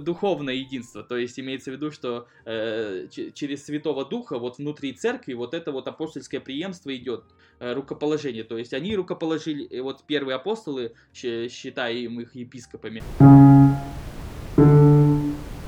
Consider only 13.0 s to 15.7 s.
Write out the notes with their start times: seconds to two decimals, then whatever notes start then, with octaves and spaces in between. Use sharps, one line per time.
13.20 C#3
14.58 D3